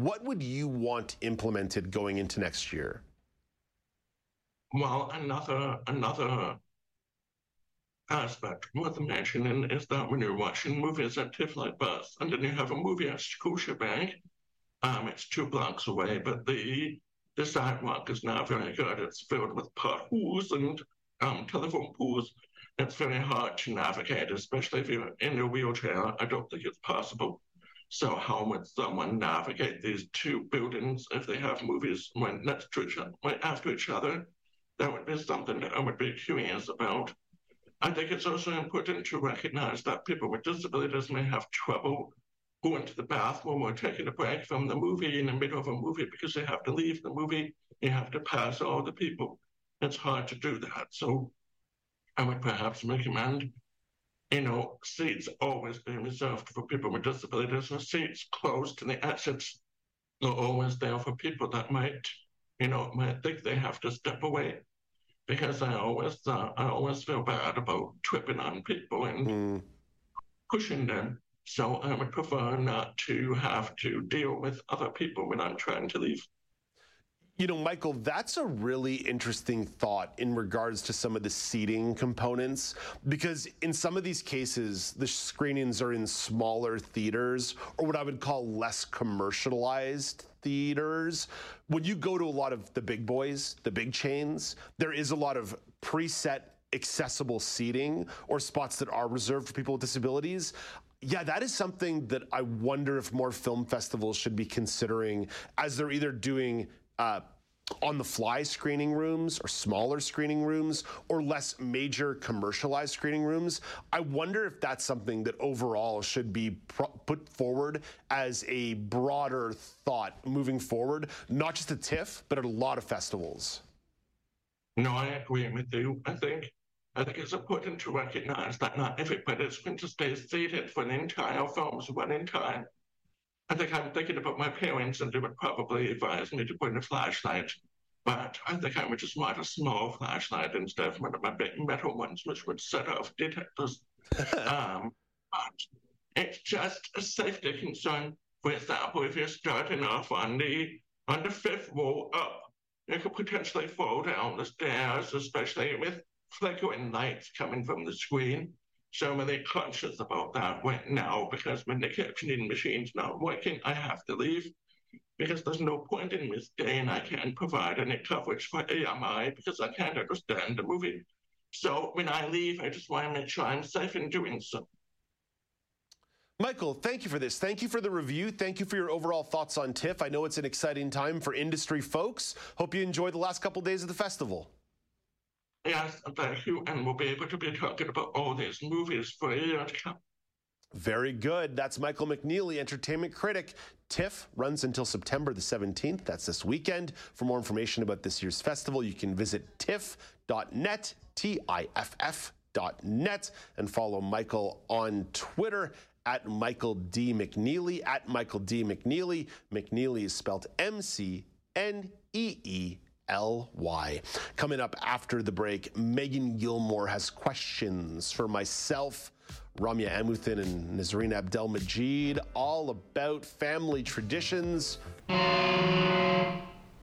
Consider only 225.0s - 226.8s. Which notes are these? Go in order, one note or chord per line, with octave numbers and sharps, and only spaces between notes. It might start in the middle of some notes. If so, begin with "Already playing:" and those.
F#3 F4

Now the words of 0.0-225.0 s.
What would you want implemented going into next year? Well, another another aspect worth mentioning is that when you're watching movies at TIFF Lightbox and then you have a movie at Scotiabank, um, it's two blocks away, but the the sidewalk is not very good. It's filled with potholes and um, telephone poles. It's very hard to navigate, especially if you're in a wheelchair. I don't think it's possible. So how would someone navigate these two buildings if they have movies right next to each other, after each other? that would be something that I would be curious about. I think it's also important to recognize that people with disabilities may have trouble going to the bathroom or taking a break from the movie in the middle of a movie because they have to leave the movie. You have to pass all the people. It's hard to do that. So I would perhaps recommend, you know, seats always being reserved for people with disabilities or seats close to the exits are always there for people that might, you know, might think they have to step away because I always uh, I always feel bad about tripping on people and mm. pushing them. So I would prefer not to have to deal with other people when I'm trying to leave. You know, Michael, that's a really interesting thought in regards to some of the seating components, because in some of these cases, the screenings are in smaller theaters or what I would call less commercialized theaters. When you go to a lot of the big boys, the big chains, there is a lot of preset accessible seating or spots that are reserved for people with disabilities. Yeah, that is something that I wonder if more film festivals should be considering as they're either doing uh, on the fly screening rooms or smaller screening rooms or less major commercialized screening rooms. I wonder if that's something that overall should be put forward as a broader thought moving forward, not just at TIFF, but at a lot of festivals. No, I agree with you. I think I think it's important to recognize that not going to stay seated for an entire film's running time. I think I'm thinking about my parents, and they would probably advise me to bring a flashlight. But I think I would just want a small flashlight instead of one of my big metal ones, which would set off detectors. um, but it's just a safety concern. For example, if you're starting off on the on the fifth row up, you could potentially fall down the stairs, especially with flickering lights coming from the screen. So I'm really conscious about that right now because when the captioning machine's not working, I have to leave because there's no point in me staying. I can't provide any coverage for AMI because I can't understand the movie. So when I leave, I just want to make sure I'm safe in doing so. Michael, thank you for this. Thank you for the review. Thank you for your overall thoughts on TIFF. I know it's an exciting time for industry folks. Hope you enjoyed the last couple days of the festival. Yes, thank you. And we'll be able to be talking about all these movies for a year to come. Very good. That's Michael McNeely, entertainment critic. TIFF runs until September the 17th. That's this weekend. For more information about this year's festival, you can visit tiff.net, T I F F.net, and follow Michael on Twitter at Michael D. McNeely, at Michael D. McNeely. McNeely is spelled M C N E E L Y. Coming up after the break, Megan Gilmore has questions for myself, Ramya Amuthan, and Nazreen Abdel Majid, all about family traditions